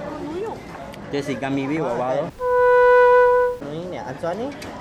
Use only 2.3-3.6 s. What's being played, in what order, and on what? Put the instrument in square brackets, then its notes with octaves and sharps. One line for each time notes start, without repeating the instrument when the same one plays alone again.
[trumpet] B4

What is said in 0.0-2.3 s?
牛肉。这是干米味娃娃咯。